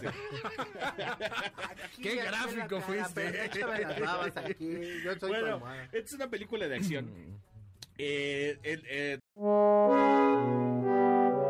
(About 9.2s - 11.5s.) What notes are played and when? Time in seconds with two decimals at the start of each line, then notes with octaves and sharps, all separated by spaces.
9.39 G#3
9.86 C#4 G#4 B4
10.33 B2
10.81 G3 B3 G4
11.27 C#3